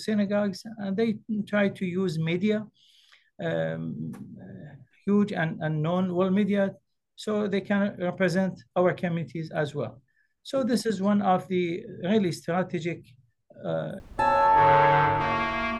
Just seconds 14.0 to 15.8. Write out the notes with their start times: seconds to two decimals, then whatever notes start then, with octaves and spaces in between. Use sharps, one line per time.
14.19 F#2 C#5 G#5 A5 E6
14.56 G#2 D3 G#4
15.19 A#3 E4 F#4